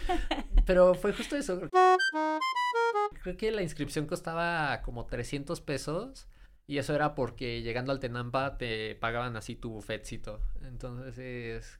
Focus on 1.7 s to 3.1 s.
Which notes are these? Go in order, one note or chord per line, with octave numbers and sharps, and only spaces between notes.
F#4
G6
D#4
C6
B5
A#4
G#4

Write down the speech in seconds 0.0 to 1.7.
Pero fue justo eso.